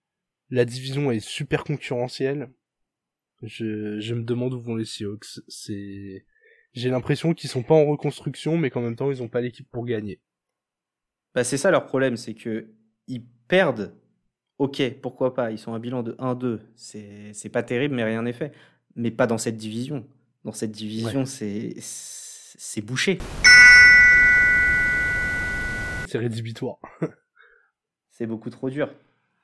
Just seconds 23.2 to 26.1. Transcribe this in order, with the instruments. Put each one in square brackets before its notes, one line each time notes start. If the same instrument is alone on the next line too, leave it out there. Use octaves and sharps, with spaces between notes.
[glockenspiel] F#6 B6 C#7